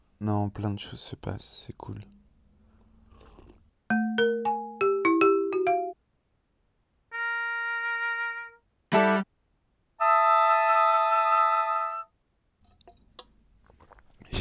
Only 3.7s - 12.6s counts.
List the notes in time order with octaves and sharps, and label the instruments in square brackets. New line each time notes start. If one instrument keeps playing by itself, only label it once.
[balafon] A3
A#4
G#5
G4
E4
G4
F#4
F5
[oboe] A#4
[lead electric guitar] G3 [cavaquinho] E4 A4 D5 [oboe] F#5
[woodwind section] E5 A5 D#6 E6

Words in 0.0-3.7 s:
Non, plein de choses se passent, c'est cool.